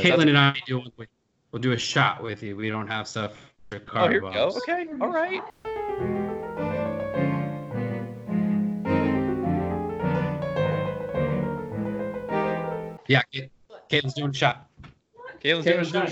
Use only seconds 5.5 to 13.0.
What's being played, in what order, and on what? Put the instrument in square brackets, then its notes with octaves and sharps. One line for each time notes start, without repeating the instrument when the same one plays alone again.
[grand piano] A4
G#4
G4
[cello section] E2 B2 G#3 [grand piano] F#4
[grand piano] G4
A4
A#4
[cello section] G2 E3 A3 D4 [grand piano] B4
[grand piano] C5
C#5
C#5
[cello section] D3 F3 G#3 C#4 F4 [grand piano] C5
[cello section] A#2 G3 B3 [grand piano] B4
[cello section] G#2 F3 G#3
[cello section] F#2 D#3 G#3 C4 D#4 [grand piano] A#4
[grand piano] A4
G4
F#4
[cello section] F2 D3 F3 A3 [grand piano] F4
[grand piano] G4
G#4
A4
[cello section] F2 D3 F#3 B3 D4 [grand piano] A#4
[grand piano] B4
C#5
[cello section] G#2 D#3 F#3 [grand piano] C5
[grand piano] B4
C5
B4
B4
C#5
[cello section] D#2 D3 F#3 A#3 [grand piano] C5
[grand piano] B4
A#4
A4
[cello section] A2 E3 G#3 [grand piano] B4
[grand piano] B4
C5
B4
[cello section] E3 G#3 B3 D#4 G4 [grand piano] A#4
[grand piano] C5
B4
A#4
A4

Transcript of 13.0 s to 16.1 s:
Yeah, Ca- Caitlin's doing a shot. Caitlin's doing a Caitlin's doing a shot.